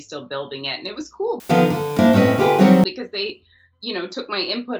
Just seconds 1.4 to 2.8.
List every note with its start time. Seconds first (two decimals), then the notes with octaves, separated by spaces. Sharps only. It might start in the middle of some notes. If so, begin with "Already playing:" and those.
1.49 D3 D#3 F3 B3 F5
1.70 D3
1.99 A#3 D4 E4 C5
2.13 A2 C4 C#4 B4 D#5
2.38 D3 F4 G4 G#4 B4
2.59 D#3 F#3 G3 C4 F#4 C#5